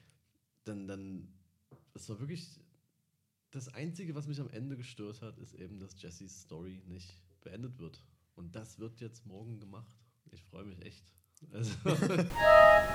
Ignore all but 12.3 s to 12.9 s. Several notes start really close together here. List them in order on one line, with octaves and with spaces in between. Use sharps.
A#5 G#5 D#5 E5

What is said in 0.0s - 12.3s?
dann, dann, es war wirklich das Einzige, was mich am Ende gestört hat, ist eben, dass Jessys Story nicht beendet wird. Und das wird jetzt morgen gemacht. Ich freue mich echt. Also,